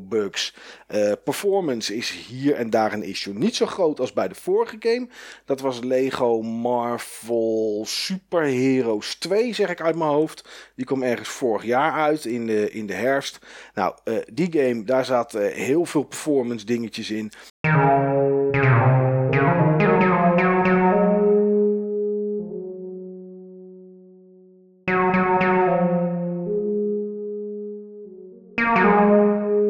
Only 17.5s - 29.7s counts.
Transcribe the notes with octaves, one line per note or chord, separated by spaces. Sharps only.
D#3
C#3
C#3
C3
A#2
C3
D#3
C#3
F3
D#3
G#3
F#3
F#3
F3
F#3
F#3
G#3
F3
F#3
F#3
F#3
F#3
F3
G#3
F#3
A#3
G#3
A#3
F#3
G#3